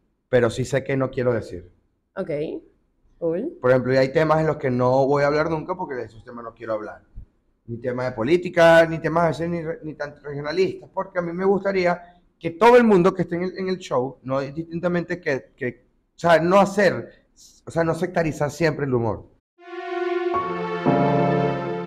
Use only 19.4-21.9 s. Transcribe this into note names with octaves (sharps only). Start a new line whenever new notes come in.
F4 F#4
F3 A4 C#6
C2 C#3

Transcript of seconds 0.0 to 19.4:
pero sí sé qué no quiero decir. Ok. Cool. Por ejemplo, y hay temas en los que no voy a hablar nunca porque de esos temas no quiero hablar. Ni temas de política, ni temas a veces ni, ni tan regionalistas, porque a mí me gustaría que todo el mundo que esté en el, en el show, no distintamente que, que, o sea, no hacer, o sea, no sectarizar siempre el humor,